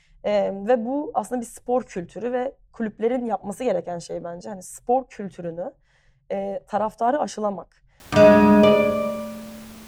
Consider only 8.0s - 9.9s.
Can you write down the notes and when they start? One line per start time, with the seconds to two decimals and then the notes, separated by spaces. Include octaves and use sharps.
8.12 D2 G#3
8.63 D5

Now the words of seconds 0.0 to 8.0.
Ee, ve bu aslında bir spor kültürü ve kulüplerin yapması gereken şey bence. Hani spor kültürünü e, taraftarı aşılamak.